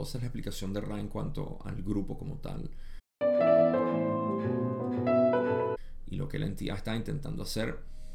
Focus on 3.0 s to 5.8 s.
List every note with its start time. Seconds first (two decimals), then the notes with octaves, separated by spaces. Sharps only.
3.21 B3 D5
3.39 E3 E5
3.47 D5
3.56 B3
3.73 E3 C5
3.92 A2
4.09 A2
4.27 G3
4.44 B2
4.62 B2
4.80 B3
4.97 B2
5.07 E5
5.15 B3
5.33 G3 B4
5.46 B2 A4
5.60 B4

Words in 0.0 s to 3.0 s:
Esa es la explicación de Ra en cuanto al grupo como tal